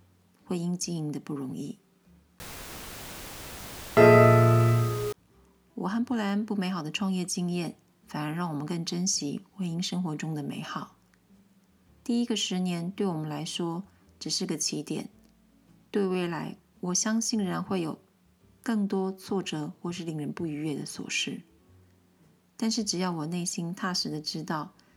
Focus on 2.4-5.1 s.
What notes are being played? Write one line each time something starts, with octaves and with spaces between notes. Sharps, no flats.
A#2 F3 G#4 A4 D#5 E5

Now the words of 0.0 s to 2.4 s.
婚姻经营的不容易。